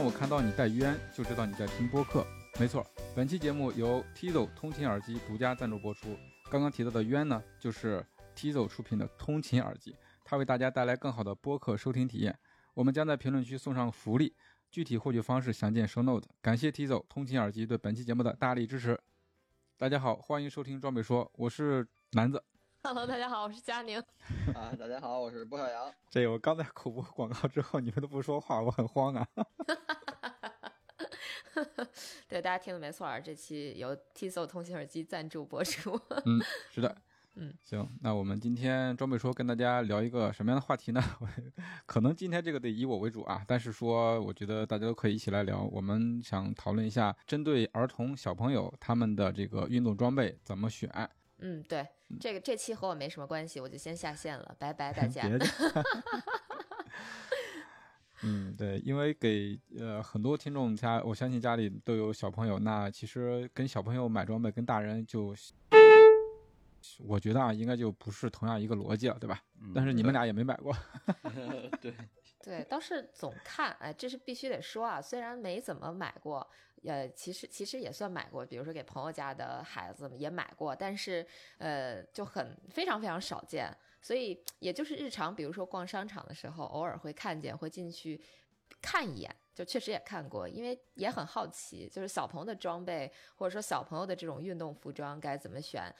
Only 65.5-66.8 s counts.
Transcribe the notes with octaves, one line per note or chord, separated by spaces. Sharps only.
A4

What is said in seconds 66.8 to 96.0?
我觉得啊，应该就不是同样一个逻辑了，对吧？但是你们俩也没买过。对对，倒是总看，哎，这是必须得说啊，虽然没怎么买过。呃，其实其实也算买过，比如说给朋友家的孩子也买过，但是呃就很非常非常少见，所以也就是日常，比如说逛商场的时候，偶尔会看见，会进去看一眼。就确实也看过，因为也很好奇，就是小朋友的装备，或者说小朋友的这种运动服装该怎么选，